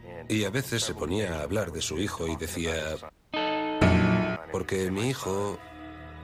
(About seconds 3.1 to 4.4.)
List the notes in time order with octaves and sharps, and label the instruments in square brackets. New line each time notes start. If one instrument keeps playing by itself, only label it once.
[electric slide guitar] D#4 A4
[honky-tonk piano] A#1 [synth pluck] F2 C#7 [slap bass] A#2 F#3